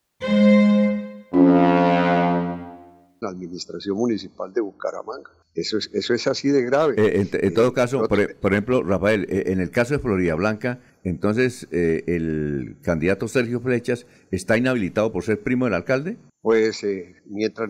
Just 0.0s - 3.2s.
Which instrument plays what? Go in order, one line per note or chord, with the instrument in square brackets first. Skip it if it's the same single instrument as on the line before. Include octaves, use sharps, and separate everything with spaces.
[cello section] G#3 C5
[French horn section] F2 [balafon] C#4 F4